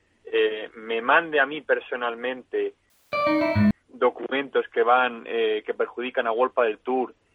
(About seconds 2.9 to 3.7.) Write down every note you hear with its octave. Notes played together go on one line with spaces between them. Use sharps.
D5
D#4
E4
G#2